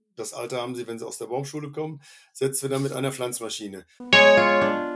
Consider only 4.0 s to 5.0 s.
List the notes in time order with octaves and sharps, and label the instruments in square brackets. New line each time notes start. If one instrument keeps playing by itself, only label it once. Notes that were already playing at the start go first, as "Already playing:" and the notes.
Already playing: [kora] B3
[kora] G#3 [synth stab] C#5
[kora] F4
D4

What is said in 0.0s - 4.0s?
das Alter haben sie, wenn sie aus der Baumschule kommen, setzen wir dann mit einer Pflanzmaschine.